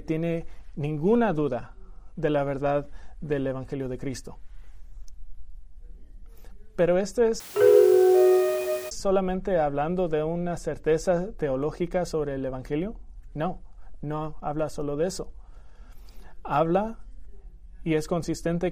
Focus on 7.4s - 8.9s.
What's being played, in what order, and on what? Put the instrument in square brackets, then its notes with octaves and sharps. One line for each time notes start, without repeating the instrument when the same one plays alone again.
[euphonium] F#4 [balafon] G#4 B4
[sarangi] D#5